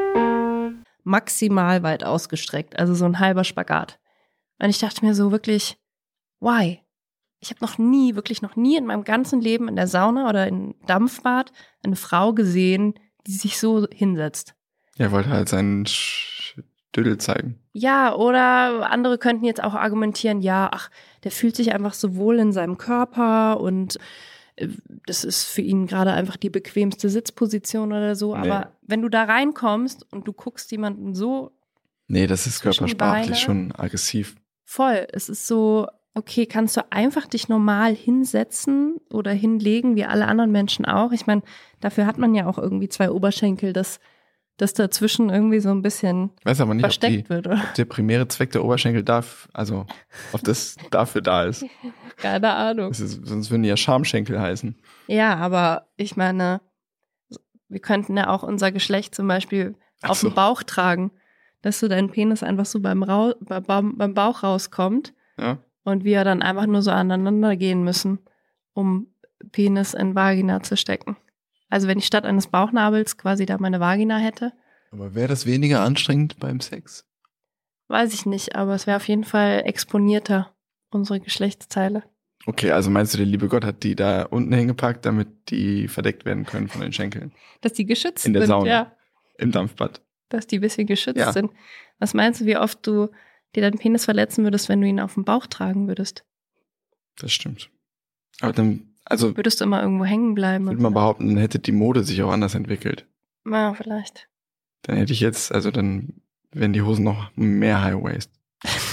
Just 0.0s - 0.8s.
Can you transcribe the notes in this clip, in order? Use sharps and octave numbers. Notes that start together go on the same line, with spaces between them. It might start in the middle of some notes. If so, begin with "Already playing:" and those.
Already playing: G4
A#3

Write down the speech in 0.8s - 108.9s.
maximal weit ausgestreckt, also so ein halber Spagat. Und ich dachte mir so wirklich, why? Ich habe noch nie, wirklich noch nie in meinem ganzen Leben in der Sauna oder im Dampfbad eine Frau gesehen, die sich so hinsetzt. Er wollte halt seinen Dödel zeigen. Ja, oder andere könnten jetzt auch argumentieren, ja, ach, der fühlt sich einfach so wohl in seinem Körper und äh, das ist für ihn gerade einfach die bequemste Sitzposition oder so. Nee. Aber wenn du da reinkommst und du guckst jemanden so Nee, das ist körpersprachlich schon aggressiv. Voll, es ist so, okay, kannst du einfach dich normal hinsetzen oder hinlegen, wie alle anderen Menschen auch. Ich meine, dafür hat man ja auch irgendwie zwei Oberschenkel, dass das dazwischen irgendwie so ein bisschen Weiß aber nicht, ob, die, versteckt wird, oder? der primäre Zweck der Oberschenkel darf, also ob das dafür da ist. Keine Ahnung. Ist sonst würden die ja Schamschenkel heißen. Ja, aber ich meine, wir könnten ja auch unser Geschlecht zum Beispiel Ach auf so. dem Bauch tragen, dass so dein Penis einfach so beim, Rau beim, Bauch rauskommt Ja. und wir dann einfach nur so aneinander gehen müssen, um Penis in Vagina zu stecken. Also wenn ich statt eines Bauchnabels quasi da meine Vagina hätte, Aber wäre das weniger anstrengend beim Sex? weiß ich nicht, aber es wäre auf jeden Fall exponierter, unsere Geschlechtsteile. Okay, also meinst du, der liebe Gott hat die da unten hingepackt, damit die verdeckt werden können von den Schenkeln? Dass die geschützt In der sind, Sauna. ja. Im Dampfbad. Dass die ein bisschen geschützt Ja. sind. Was meinst du, wie oft du dir deinen Penis verletzen würdest, wenn du ihn auf dem Bauch tragen würdest? Das stimmt. Aber dann, also Würdest du immer irgendwo hängen bleiben? würde man behaupten, dann hätte die Mode sich auch anders entwickelt. Ja, vielleicht. Dann hätte ich jetzt, also dann wären die Hosen noch mehr High Waist.